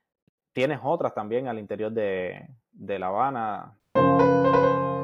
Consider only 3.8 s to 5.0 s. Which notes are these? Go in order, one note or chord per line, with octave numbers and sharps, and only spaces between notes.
F#2 C#3 F3 C5
B4
C5
B4
C5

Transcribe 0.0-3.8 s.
Tienes otras también al interior de, La Habana.